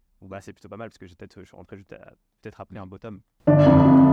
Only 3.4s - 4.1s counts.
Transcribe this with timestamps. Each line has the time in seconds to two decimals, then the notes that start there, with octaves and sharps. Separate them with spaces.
3.47 G1 D4
3.66 F2
3.85 C3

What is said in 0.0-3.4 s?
bah, c'est plutôt pas mal parce que peut-être, je suis rentré peut-être après Mm. un bottom.